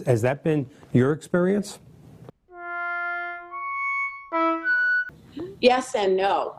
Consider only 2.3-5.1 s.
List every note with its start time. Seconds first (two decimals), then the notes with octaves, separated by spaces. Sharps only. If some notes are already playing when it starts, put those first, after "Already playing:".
2.51 F4
3.53 C#6
4.33 E4
4.64 F#6